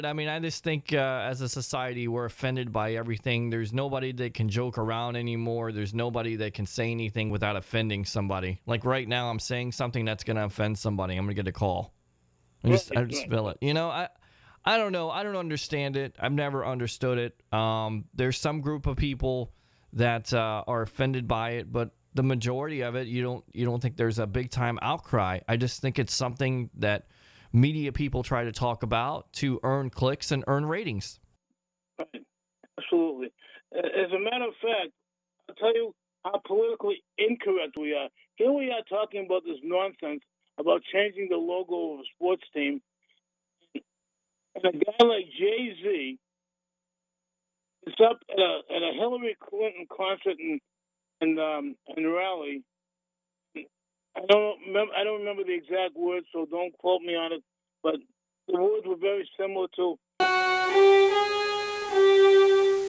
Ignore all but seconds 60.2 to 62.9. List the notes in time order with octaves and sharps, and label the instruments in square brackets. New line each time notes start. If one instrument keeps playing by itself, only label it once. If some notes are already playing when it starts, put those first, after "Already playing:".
Already playing: [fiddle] F#4
G4
G#4
G4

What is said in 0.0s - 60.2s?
I mean, I just think uh, as a society, we're offended by everything. There's nobody that can joke around anymore. There's nobody that can say anything without offending somebody. Like right now, I'm saying something that's going to offend somebody. I'm going to get a call. I just, I just feel it. You know, I. I don't know. I don't understand it. I've never understood it. Um, there's some group of people that uh, are offended by it, but the majority of it, you don't you don't think there's a big time outcry. I just think it's something that media people try to talk about to earn clicks and earn ratings. Right. Absolutely. As a matter of fact, I'll tell you how politically incorrect we are. Here we are talking about this nonsense about changing the logo of a sports team. And a guy like Jay Z is up at a, at a Hillary Clinton concert in in, um, in Raleigh I don't remember. I don't remember the exact words, so don't quote me on it. But the words were very similar to